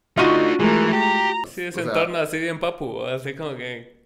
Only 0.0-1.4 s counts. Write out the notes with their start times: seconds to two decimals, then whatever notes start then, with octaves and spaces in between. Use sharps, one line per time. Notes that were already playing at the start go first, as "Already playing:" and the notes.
0.17 A3 D4 D#4 F4 F#4 C#6 D#7
0.60 E3 G#3 A3 A#4
0.92 G4 A#5